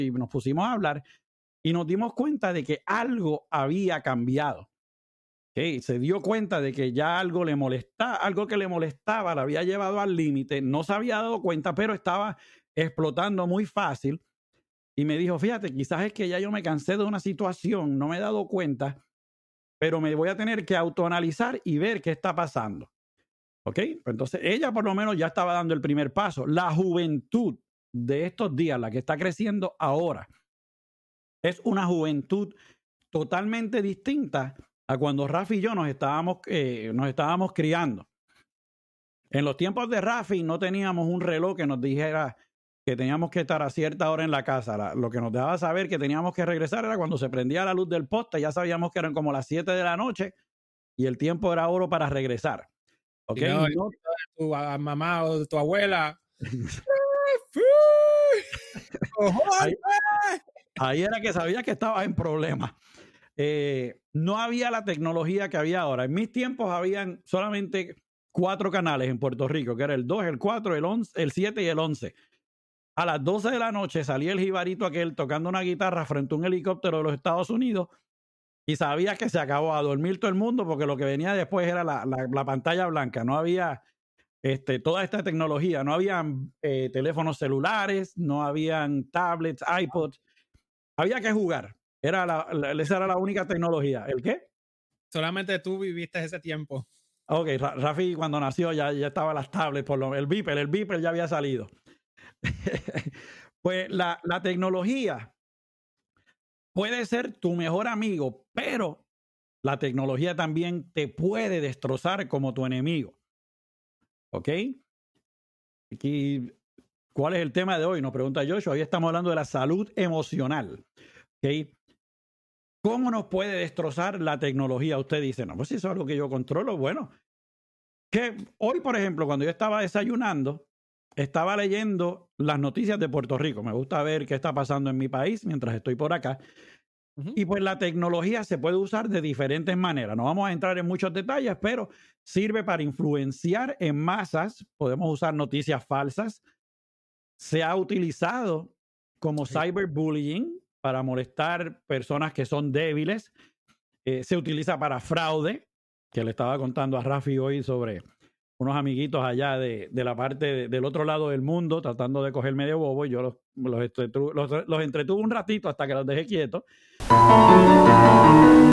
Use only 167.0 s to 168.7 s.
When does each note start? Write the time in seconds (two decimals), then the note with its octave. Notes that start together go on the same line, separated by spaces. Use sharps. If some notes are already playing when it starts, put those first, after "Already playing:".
167.10 A#2 B5
167.29 A3 A#5
167.40 A#5
167.48 F#3 A5
167.67 D4 A#5
167.86 A#2 B5
168.05 A3 B5
168.24 D#3 A#5
168.42 B3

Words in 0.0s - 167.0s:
Y nos pusimos a hablar y nos dimos cuenta de que algo había cambiado. Okay, se dio cuenta de que ya algo le molestaba, algo que le molestaba, la había llevado al límite, no se había dado cuenta, pero estaba explotando muy fácil. Y me dijo, fíjate, quizás es que ya yo me cansé de una situación, no me he dado cuenta, pero me voy a tener que autoanalizar y ver qué está pasando. ¿Ok? Pues entonces ella por lo menos ya estaba dando el primer paso. La juventud de estos días, la que está creciendo ahora, es una juventud totalmente distinta a cuando Rafi y yo nos estábamos, eh, nos estábamos criando. En los tiempos de Rafi no teníamos un reloj que nos dijera que teníamos que estar a cierta hora en la casa. lo que nos dejaba saber que teníamos que regresar era cuando se prendía la luz del poste, ya sabíamos que eran como las 7 de la noche y el tiempo era oro para regresar. ¿Ok? tu mamá o tu abuela. Ahí era que sabía que estaba en problemas. Eh, no había la tecnología que había ahora. En mis tiempos habían solamente cuatro canales en Puerto Rico, que era el 2, el 4, el 11, el 7 y el 11. A las 12 de la noche salía el jibarito aquel tocando una guitarra frente a un helicóptero de los Estados Unidos y sabía que se acabó a dormir todo el mundo porque lo que venía después era la, pantalla blanca. No había este, toda esta tecnología, no habían eh, teléfonos celulares, no habían tablets, iPods. Había que jugar. Era la, esa era la única tecnología. ¿El qué? Solamente tú viviste ese tiempo. Ok, Rafi cuando nació ya, ya estaba las tablets, por lo el Viper, el Viper ya había salido. pues la, la tecnología puede ser tu mejor amigo, pero la tecnología también te puede destrozar como tu enemigo. ¿Ok? Aquí ¿Cuál es el tema de hoy? Nos pregunta Joshua. Hoy estamos hablando de la salud emocional. ¿okay? ¿Cómo nos puede destrozar la tecnología? Usted dice, no, pues eso es algo que yo controlo, bueno. Que hoy, por ejemplo, cuando yo estaba desayunando, estaba leyendo las noticias de Puerto Rico. Me gusta ver qué está pasando en mi país mientras estoy por acá. Y pues la tecnología se puede usar de diferentes maneras. No vamos a entrar en muchos detalles, pero sirve para influenciar en masas. Podemos usar noticias falsas. Se ha utilizado como cyberbullying para molestar personas que son débiles. Eh, se utiliza para fraude, que le estaba contando a Rafi hoy sobre unos amiguitos allá de, la parte del otro lado del mundo tratando de coger medio bobo y yo los, los, entretuve, un ratito hasta que los dejé quietos.